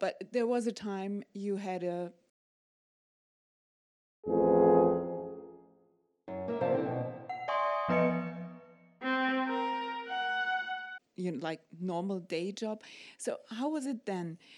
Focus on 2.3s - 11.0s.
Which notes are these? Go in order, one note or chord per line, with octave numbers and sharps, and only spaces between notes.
A1 F2 G#4
F#2
A#3 A#4 E5
G2 C3 F3 C5 F5 A5
D3 E3 C4
B2
F#5
D5 E5 G#5 C6 C#6 D#6
F3 B3 B4 D#5 C#7
C4
A#4
F#5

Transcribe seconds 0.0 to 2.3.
but there was a time you had a